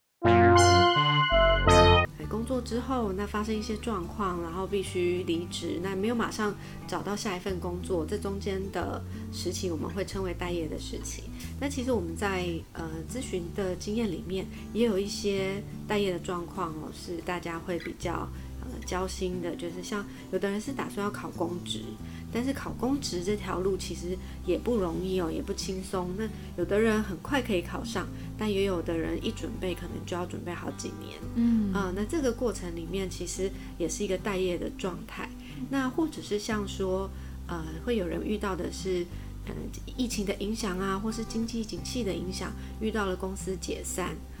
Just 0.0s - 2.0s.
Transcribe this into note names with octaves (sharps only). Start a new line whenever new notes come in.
F#2 A#2 F4
C6 F#6
D3
F#1 E5
F2 A4 D#5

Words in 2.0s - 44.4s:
工作之后，那发生一些状况，然后必须离职，那没有马上找到下一份工作，这中间的时期我们会称为待业的时期。那其实我们在呃咨询的经验里面，也有一些待业的状况哦，是大家会比较呃焦心的，就是像有的人是打算要考公职。但是考公职这条路其实也不容易哦，也不轻松。那有的人很快可以考上，但也有的人一准备可能就要准备好几年。嗯啊，那这个过程里面其实也是一个待业的状态。那或者是像说，呃，会有人遇到的是，嗯，疫情的影响啊，或是经济景气的影响，遇到了公司解散。